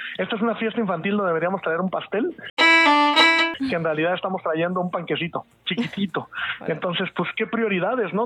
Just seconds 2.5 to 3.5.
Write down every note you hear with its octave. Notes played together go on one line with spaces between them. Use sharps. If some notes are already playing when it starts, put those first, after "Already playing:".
E4
D4
E4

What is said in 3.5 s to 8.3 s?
que en realidad estamos trayendo un panquecito chiquitito. Entonces, pues, ¿qué prioridades, no?